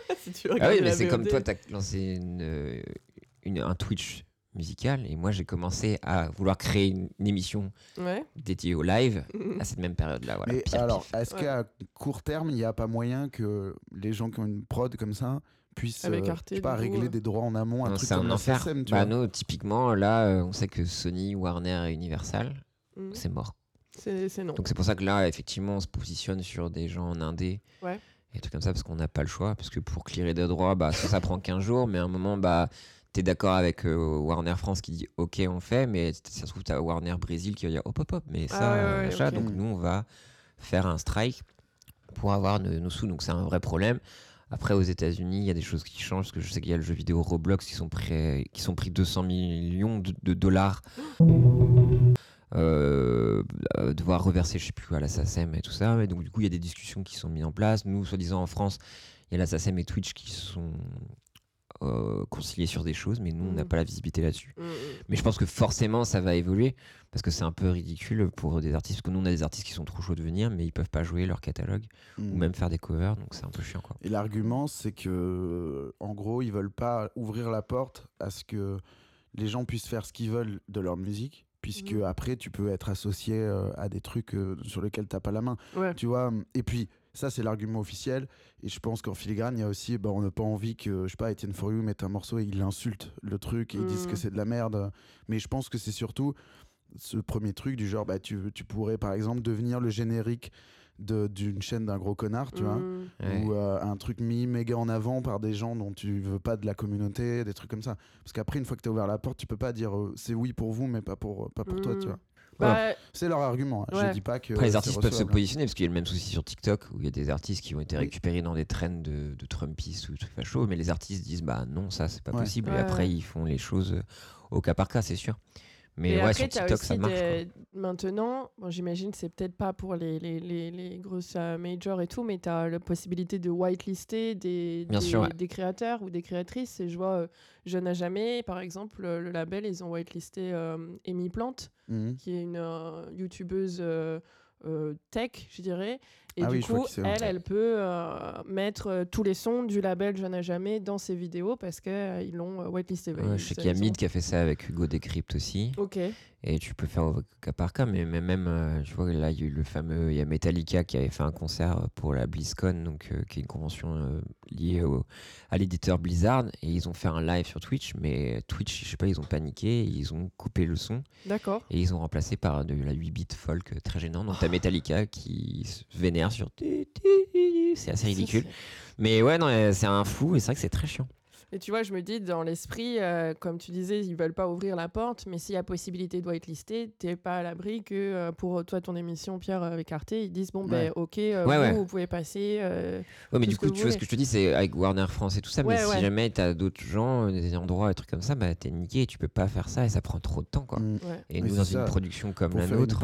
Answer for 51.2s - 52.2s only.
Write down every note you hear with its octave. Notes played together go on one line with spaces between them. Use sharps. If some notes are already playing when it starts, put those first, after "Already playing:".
Already playing: E3
B2
B2
B2
B2
B2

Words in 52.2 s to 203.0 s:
Euh, devoir reverser, je sais plus, à la SACEM et tout ça. Mais donc, du coup, il y a des discussions qui sont mises en place. Nous, soi-disant, en France, il y a la SACEM et Twitch qui sont euh, conciliés sur des choses, mais nous, on n'a Mhm. pas la visibilité là-dessus. Mm, mm. Mais je pense que forcément, ça va évoluer parce que c'est un peu ridicule pour des artistes. Parce que nous, on a des artistes qui sont trop chauds de venir, mais ils peuvent pas jouer leur catalogue Mm. ou même faire des covers, donc c'est un peu chiant, quoi. Et l'argument, c'est que, en gros, ils veulent pas ouvrir la porte à ce que les gens puissent faire ce qu'ils veulent de leur musique, puisque Mhm. après, tu peux être associé euh, à des trucs euh, sur lesquels t'as pas la main. Ouais. Tu vois Et puis, ça, c'est l'argument officiel. Et je pense qu'en filigrane, il y a aussi, bah, on n'a pas envie que, je sais pas, Etienne For You mette un morceau et il insulte le truc et ils disent Mhm. que c'est de la merde. Mais je pense que c'est surtout ce premier truc du genre, bah, tu, tu pourrais, par exemple, devenir le générique d'une chaîne d'un gros connard, tu vois Mm. Ouais. ou euh, un truc mis méga en avant par des gens dont tu veux pas de la communauté, des trucs comme ça. Parce qu'après, une fois que tu as ouvert la porte, tu peux pas dire euh, c'est oui pour vous, mais pas pour, pas pour toi, Mm. tu vois. Bah, C'est leur argument. hein. Ouais. Je dis pas que. Après, les artistes peuvent se recevable. positionner parce qu'il y a le même souci sur TikTok où il y a des artistes qui ont été Oui. récupérés dans des trends de, de Trumpistes ou de trucs fachos, mais les artistes disent bah non, ça c'est pas Ouais. possible. Ouais, et après, ils font les choses euh, au cas par cas, c'est sûr. Mais Et ouais, après, sur TikTok, aussi ça marche. des- Maintenant, bon, j'imagine c'est peut-être pas pour les, les, les, les grosses euh, majors et tout, mais tu as la possibilité de whitelister des, des, sûr, ouais. des créateurs ou des créatrices. Et je vois euh, Jeune à jamais, par exemple, euh, le label, ils ont whitelisté euh, Amy Plante, Mhm. qui est une euh, youtubeuse euh, euh, tech, je dirais. Et Ah du oui, je coup, elle, elle peut euh, mettre euh, tous les sons du label Jeune à jamais dans ses vidéos parce qu'ils l'ont euh, whitelisté. Ouais, je sais qu'il y a Mid qui a fait ça avec Hugo Decrypt aussi. Ok. Et tu peux faire au cas par cas, mais mais même, euh, tu vois, là, il y a eu le fameux, il y a Metallica qui avait fait un concert pour la BlizzCon, donc, euh, qui est une convention euh, liée au, à l'éditeur Blizzard, et ils ont fait un live sur Twitch, mais Twitch, je sais pas, ils ont paniqué, ils ont coupé le son, D'accord. et ils ont remplacé par de la 8 bits folk euh, très gênant. Donc t'as Metallica qui se vénère sur. C'est assez ridicule. Mais ouais, non, euh, c'est un flou, et c'est vrai que c'est très chiant. Et tu vois, je me dis, dans l'esprit, euh, comme tu disais, ils veulent pas ouvrir la porte, mais s'il y a possibilité de whitelister, t'es pas à l'abri que euh, pour toi, ton émission, Pierre euh, avec Arte, ils disent, bon, ben, ok, euh, Ouais, vous, ouais. vous pouvez passer. euh, Ouais, mais du coup, tu vois ce que je te dis, c'est avec Warner France et tout ça, mais Ouais, si jamais t'as d'autres gens, euh, des endroits, des trucs comme ça, bah t'es niqué et tu peux pas faire ça et ça prend trop de temps, quoi. Mm. ouais. Et nous, dans c'est une production comme Pour la faire nôtre.